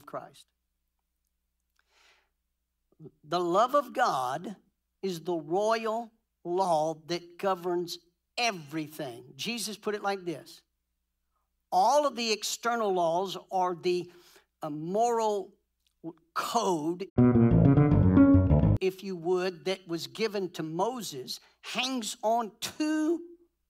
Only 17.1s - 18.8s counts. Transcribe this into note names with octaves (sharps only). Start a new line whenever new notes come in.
B2
A#2
A1
C#3
D3
G1
F#2
C#4
F#2
D2
G#1